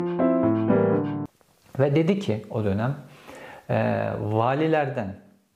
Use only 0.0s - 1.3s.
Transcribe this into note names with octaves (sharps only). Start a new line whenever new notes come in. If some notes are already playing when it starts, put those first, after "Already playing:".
Already playing: F3
C4 E4
A2
E3 G3 A#3
D3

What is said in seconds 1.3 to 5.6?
Ve dedi ki o dönem e, valilerden